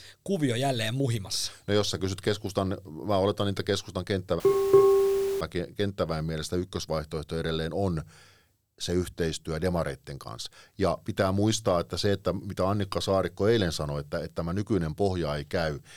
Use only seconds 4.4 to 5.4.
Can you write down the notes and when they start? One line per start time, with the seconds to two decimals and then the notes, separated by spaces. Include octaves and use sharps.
4.45 G4
4.73 G4